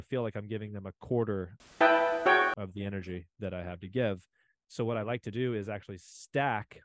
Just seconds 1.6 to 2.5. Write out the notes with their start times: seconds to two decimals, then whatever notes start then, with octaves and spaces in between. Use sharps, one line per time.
1.81 E4 B4 E5 G5 A5 D#6
2.26 F#4 G#4 C#5 G5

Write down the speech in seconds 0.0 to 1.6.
to feel like I'm giving them a quarter